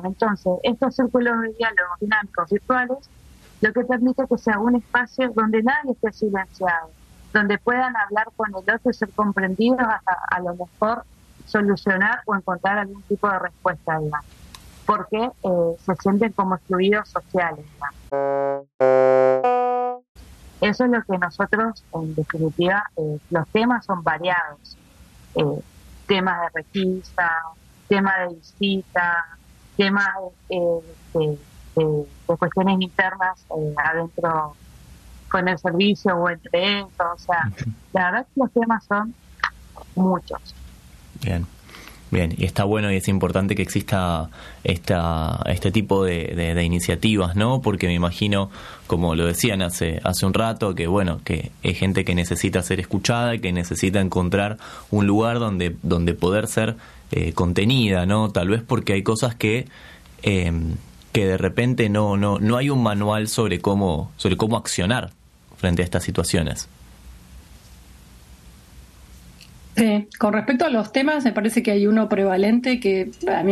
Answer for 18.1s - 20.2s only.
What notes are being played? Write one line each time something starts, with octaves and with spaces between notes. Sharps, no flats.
C#3
C3
B3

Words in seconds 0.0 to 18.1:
Entonces, estos círculos de diálogo dinámicos virtuales lo que permite que sea un espacio donde nadie esté silenciado, donde puedan hablar con el otro y ser comprendidos hasta a lo mejor solucionar o encontrar algún tipo de respuesta, digamos, porque eh, se sienten como excluidos sociales.